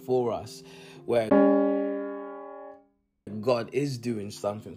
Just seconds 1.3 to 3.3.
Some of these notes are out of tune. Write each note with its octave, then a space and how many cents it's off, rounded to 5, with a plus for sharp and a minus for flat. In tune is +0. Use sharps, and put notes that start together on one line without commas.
G3 +40 C#4 +20